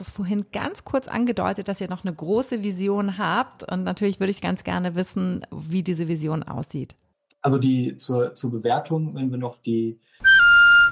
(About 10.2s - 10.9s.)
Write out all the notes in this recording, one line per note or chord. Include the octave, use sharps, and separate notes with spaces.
G6
F6